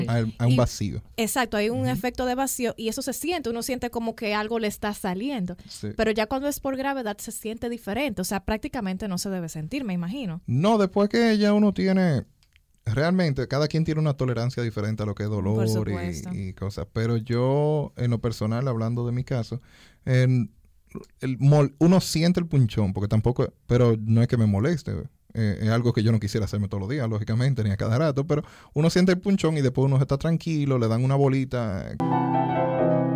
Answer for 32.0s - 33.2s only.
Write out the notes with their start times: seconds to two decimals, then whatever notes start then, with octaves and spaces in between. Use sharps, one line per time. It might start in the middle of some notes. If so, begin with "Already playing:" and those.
Already playing: C3 E3 G5 B5
32.11 F#5 A5
32.34 E5 G5
32.49 F#5
32.55 C5 E5
32.78 C3 E3 D#5 F#5